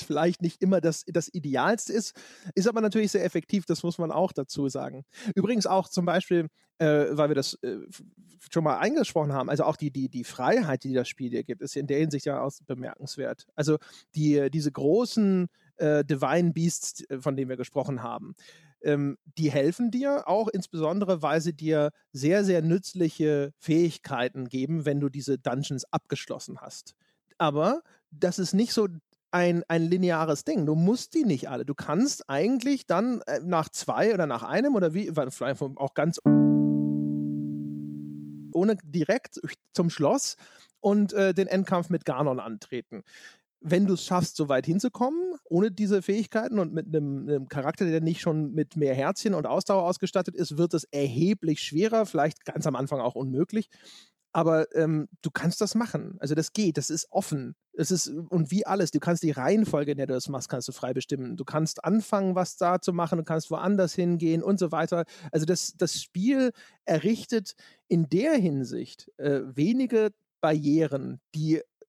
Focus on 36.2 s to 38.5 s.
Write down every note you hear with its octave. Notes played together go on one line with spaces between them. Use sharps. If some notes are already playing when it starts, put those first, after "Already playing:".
D3 A3 D4